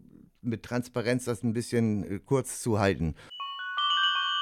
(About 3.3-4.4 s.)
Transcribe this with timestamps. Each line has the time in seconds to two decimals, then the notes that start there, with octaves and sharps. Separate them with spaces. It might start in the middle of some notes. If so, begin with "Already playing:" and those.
Already playing: F#7
3.40 C#6
3.59 F#6
3.77 D6 G7
3.90 F#7
3.97 G6
4.03 F#7
4.15 C#6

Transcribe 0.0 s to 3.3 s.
mit Transparenz das ein bisschen äh, kurz zu halten.